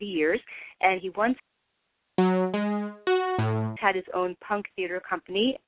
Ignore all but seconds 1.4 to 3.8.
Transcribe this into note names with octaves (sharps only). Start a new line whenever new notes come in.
F#3
G#3
F#4
A2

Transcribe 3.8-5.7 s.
had his own punk theater company